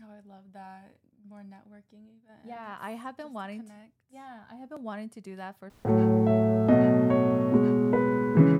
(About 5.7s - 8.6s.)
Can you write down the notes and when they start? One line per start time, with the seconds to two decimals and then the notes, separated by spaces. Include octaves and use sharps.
5.85 A2 F#3 A3
6.27 E5
6.68 B2 F#3 A3 D#5
7.10 C#5
7.52 B2 G#3
7.93 B4
8.35 C#3 E3 G#3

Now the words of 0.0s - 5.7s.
Oh, I love that. More networking events. Yeah, I have been wanting to, Yeah, I have been wanting to do that for